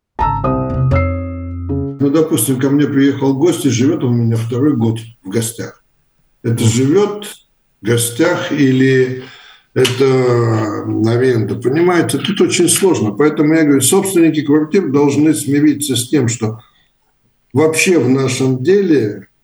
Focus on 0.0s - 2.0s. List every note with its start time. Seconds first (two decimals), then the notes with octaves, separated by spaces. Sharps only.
0.19 G#1 C#3 A5 A#5 E6
0.44 C2 C5 D#6
0.70 E2 C3
0.91 F2 D#4 C#5 E6 C7
1.69 C#3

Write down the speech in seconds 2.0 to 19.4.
Ну, допустим, ко мне приехал гость и живет он у меня второй год в гостях. Это живет в гостях или это аренда. Понимаете, тут очень сложно. Поэтому я говорю, собственники квартир должны смириться с тем, что вообще в нашем деле